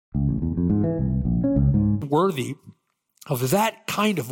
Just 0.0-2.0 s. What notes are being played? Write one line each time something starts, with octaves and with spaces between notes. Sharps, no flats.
C#2
A1
E2
F2
G#2
E3
C2
A#1
C#4
C#2
G#2